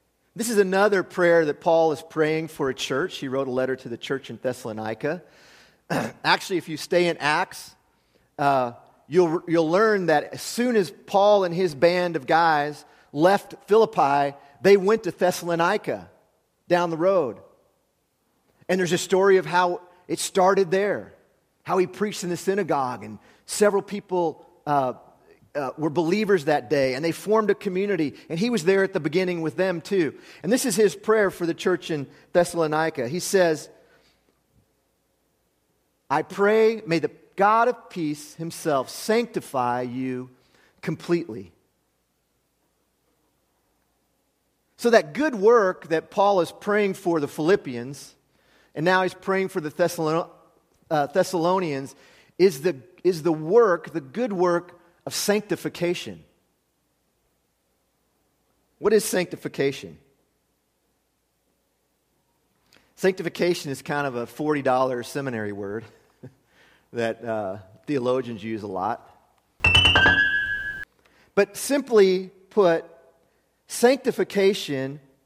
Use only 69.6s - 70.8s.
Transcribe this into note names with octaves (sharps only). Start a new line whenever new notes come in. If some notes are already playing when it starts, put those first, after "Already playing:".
E7
F#7
F7
G6
G#6